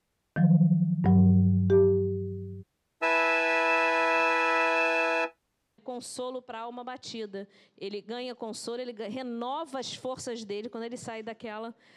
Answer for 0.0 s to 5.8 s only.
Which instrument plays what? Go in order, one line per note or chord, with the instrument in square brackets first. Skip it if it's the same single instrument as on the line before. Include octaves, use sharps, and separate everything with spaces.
[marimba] D#3 F3 F#3
G2 F#3
G4
[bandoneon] E4 B4 E5 G#5 A5 E6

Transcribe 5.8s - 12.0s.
consolo para a alma batida. Ele ganha consolo, ele ganha, renova as forças dele quando ele sai daquela